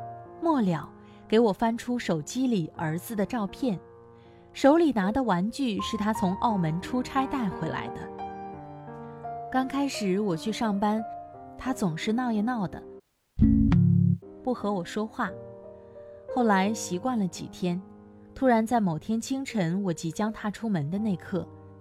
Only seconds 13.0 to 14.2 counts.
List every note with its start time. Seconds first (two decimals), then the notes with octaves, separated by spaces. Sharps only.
13.39 D1 G1 A3 C#4
13.71 G#2 C#3 F3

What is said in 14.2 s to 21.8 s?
不和我说话。后来习惯了几天，突然在某天清晨，我即将踏出门的那刻，